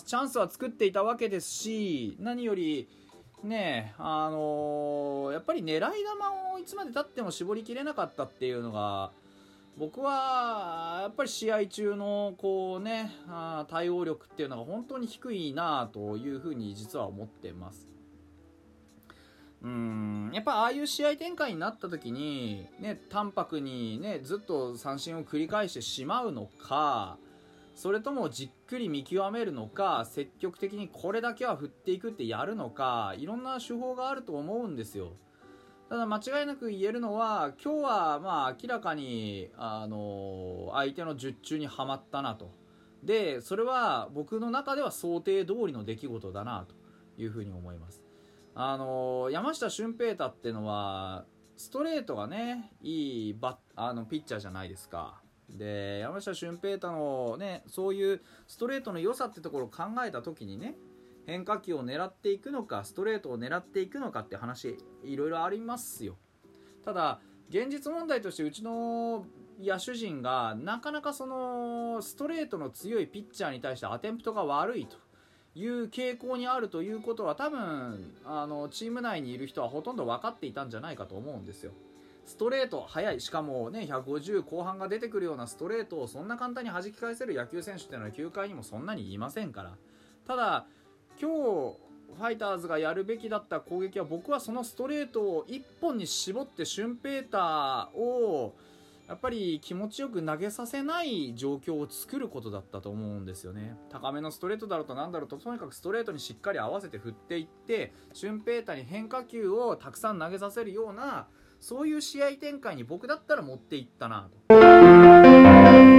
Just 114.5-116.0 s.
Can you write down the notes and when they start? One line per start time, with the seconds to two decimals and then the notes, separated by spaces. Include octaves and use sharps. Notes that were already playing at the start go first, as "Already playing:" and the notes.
Already playing: A3 A4
114.61 F4
114.81 F3
115.03 F4
115.24 C4
115.44 G2
115.65 C4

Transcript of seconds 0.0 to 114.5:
チャンスは作っていたわけですし何よりねあのー、やっぱり狙い球をいつまでたっても絞りきれなかったっていうのが僕はやっぱり試合中のこうねあ対応力っていうのが本当に低いなというふうに実は思ってます。うんやっぱああいう試合展開になった時に、ね、淡白に、ね、ずっと三振を繰り返してしまうのかそれともじっくり見極めるのか積極的にこれだけは振っていくってやるのかいろんな手法があると思うんですよ。ただ間違いなく言えるのは今日はまあ明らかにあの相手の術中にはまったなと。でそれは僕の中では想定通りの出来事だなと。いうふうに思います。あの山下俊平太ってのはストレートがねいいバあのピッチャーじゃないですか。で山下俊平太のねそういうストレートの良さってところを考えた時にね変化球を狙っていくのかストレートを狙っていくのかって話いろいろありますよただ現実問題としてうちの野手陣がなかなかそのストレートの強いピッチャーに対してアテンプトが悪いという傾向にあるということは多分あのチーム内にいる人はほとんど分かっていたんじゃないかと思うんですよ。ストレート速い。しかもね150後半が出てくるようなストレートをそんな簡単に弾き返せる野球選手っていうのは球界にもそんなにいませんから。ただ今日 ファイターズがやるべきだった攻撃は僕はそのストレートを1本に絞ってシュンペーターを やっぱり気持ちよく投げさせない状況を作ることだったと思うんですよね。高めのストレートだろうと何だろうととにかくストレートにしっかり合わせて振っていってシュンペーターに変化球をたくさん投げさせるようなそういう試合展開に僕だったら持っていったな